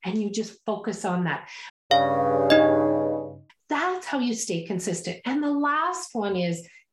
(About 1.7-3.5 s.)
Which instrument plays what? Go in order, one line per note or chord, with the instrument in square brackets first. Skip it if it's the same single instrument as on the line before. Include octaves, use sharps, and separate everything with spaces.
[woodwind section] G2 C#3 [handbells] F5
[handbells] D#4 D#5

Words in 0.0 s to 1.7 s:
And you just focus on that.